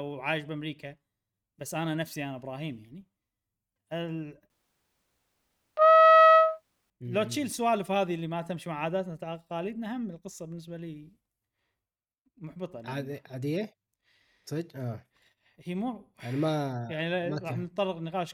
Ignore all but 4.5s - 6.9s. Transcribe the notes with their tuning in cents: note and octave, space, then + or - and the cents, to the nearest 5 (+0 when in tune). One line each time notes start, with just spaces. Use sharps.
E5 -45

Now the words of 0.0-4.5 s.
وعايش بأمريكا بس أنا نفسي أنا إبراهيم يعني ال...